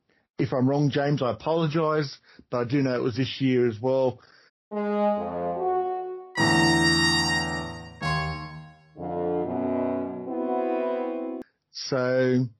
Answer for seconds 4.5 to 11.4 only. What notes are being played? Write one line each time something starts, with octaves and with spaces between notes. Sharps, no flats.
G#3
F2
F#4
E2 A2 D3 A#5
D#2 C#5 C6
F2 D3
F#2 B2
B3 C4 E4 F#4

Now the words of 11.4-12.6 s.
So